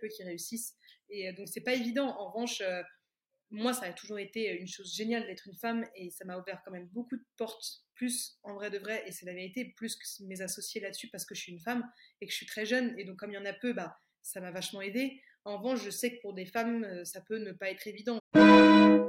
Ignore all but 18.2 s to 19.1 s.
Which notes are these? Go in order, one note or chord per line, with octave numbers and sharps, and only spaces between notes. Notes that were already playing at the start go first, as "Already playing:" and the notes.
G#3 D#4 E4 B4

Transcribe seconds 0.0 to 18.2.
peu qui réussissent. Et euh, donc, c'est pas évident. En revanche, euh, moi, ça a toujours été une chose géniale d'être une femme et ça m'a ouvert quand même beaucoup de portes, plus en vrai de vrai, et c'est la vérité, plus que mes associés là-dessus parce que je suis une femme et que je suis très jeune. Et donc, comme il y en a peu, bah, ça m'a vachement aidé. En revanche, je sais que pour des femmes, euh, ça peut ne pas être évident.